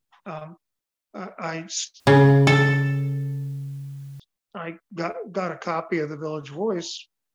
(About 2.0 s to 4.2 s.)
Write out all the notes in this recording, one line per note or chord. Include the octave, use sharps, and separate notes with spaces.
C#3
A4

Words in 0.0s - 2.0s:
um, I